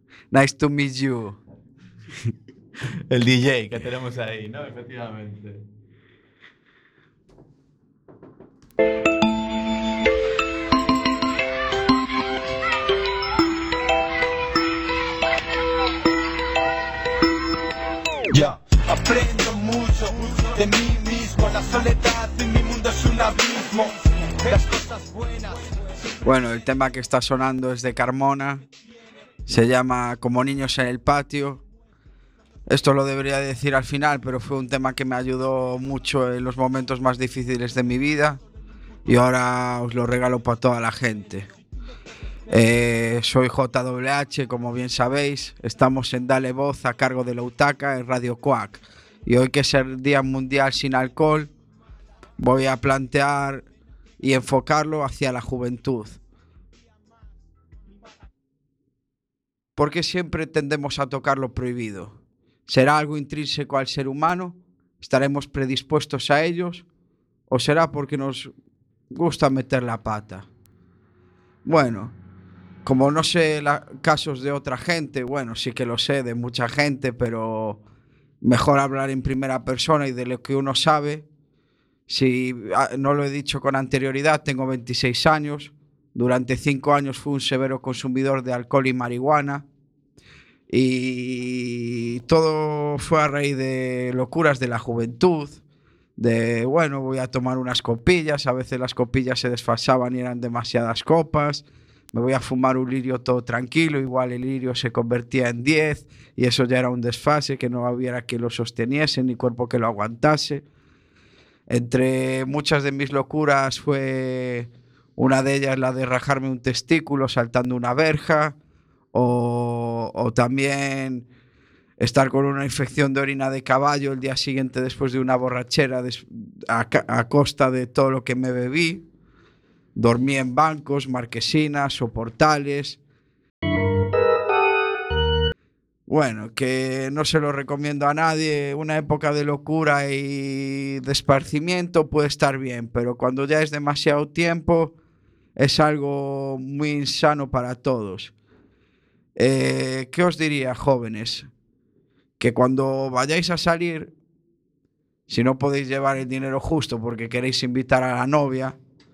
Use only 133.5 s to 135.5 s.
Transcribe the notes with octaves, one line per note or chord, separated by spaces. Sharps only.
F#2 D3 E4 B5 C#6
G2 A#4
G#4 A#4 B4 D#5 E6
G4 A4 F#5 D#6
D#2 A#4 F#6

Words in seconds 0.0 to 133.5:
Nice to meet you. El DJ que tenemos ahí, ¿no? Efectivamente. Bueno, el tema que está sonando es de Carmona. Se llama Como niños en el patio. Esto lo debería decir al final, pero fue un tema que me ayudó mucho en los momentos más difíciles de mi vida. Y ahora os lo regalo para toda la gente. Eh, soy JWH, como bien sabéis. Estamos en Dale Voz a cargo de la UTACA en Radio Quack. Y hoy que es el Día Mundial sin Alcohol, voy a plantear y enfocarlo hacia la juventud. Porque siempre tendemos a tocar lo prohibido. ¿Será algo intrínseco al ser humano? ¿Estaremos predispuestos a ellos? ¿O será porque nos gusta meter la pata? Bueno, como no sé la- casos de otra gente, bueno, sí que lo sé de mucha gente, pero mejor hablar en primera persona y de lo que uno sabe. Si ah, no lo he dicho con anterioridad, tengo 26 años. Durante cinco años fui un severo consumidor de alcohol y marihuana. Y todo fue a raíz de locuras de la juventud. De, bueno, voy a tomar unas copillas. A veces las copillas se desfasaban y eran demasiadas copas. Me voy a fumar un lirio todo tranquilo. Igual el lirio se convertía en 10. Y eso ya era un desfase que no hubiera que lo sosteniese ni cuerpo que lo aguantase. Entre muchas de mis locuras fue una de ellas la de rajarme un testículo saltando una verja o, o también estar con una infección de orina de caballo el día siguiente después de una borrachera a costa de todo lo que me bebí. Dormí en bancos, marquesinas o portales.